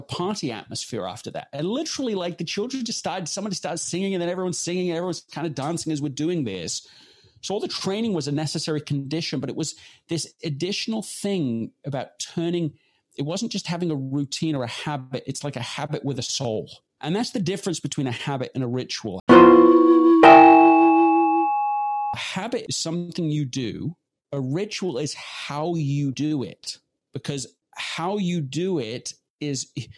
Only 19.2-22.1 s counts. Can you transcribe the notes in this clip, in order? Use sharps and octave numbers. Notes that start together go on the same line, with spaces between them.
B3 E4 F4 C5 C#6
A#4 E5 G5 G#5 E7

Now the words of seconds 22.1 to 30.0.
A habit is something you do a ritual is how you do it because how you do it is